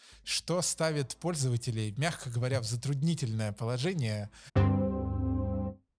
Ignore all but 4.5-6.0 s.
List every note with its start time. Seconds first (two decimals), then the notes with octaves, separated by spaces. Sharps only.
4.55 D2 G2 C4